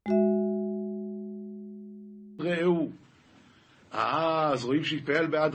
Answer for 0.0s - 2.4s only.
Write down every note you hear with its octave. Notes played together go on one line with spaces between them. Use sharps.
G#3 F#4 E5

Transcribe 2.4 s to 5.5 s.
רעהו. אה, אז רואים שהתפעל בעד